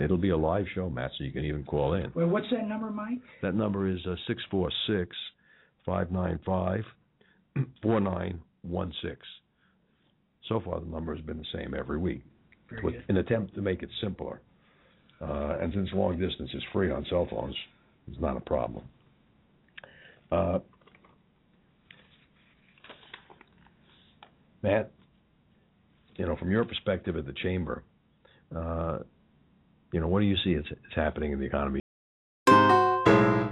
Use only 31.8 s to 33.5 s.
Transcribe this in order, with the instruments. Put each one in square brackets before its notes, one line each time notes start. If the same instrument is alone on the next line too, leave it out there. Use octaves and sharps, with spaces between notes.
[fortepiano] G#2 C3 [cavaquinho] C5
[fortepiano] F#4
B1 A2 G#3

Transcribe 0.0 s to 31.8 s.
It'll be a live show, Matt, so you can even call in. Well, what's that number, Mike? That number is uh, 646 595 4916. So far, the number has been the same every week. Very with good. an attempt to make it simpler. Uh, and since long distance is free on cell phones, it's not a problem. Uh, Matt, you know, from your perspective at the chamber, uh, you know, what do you see is, is happening in the economy?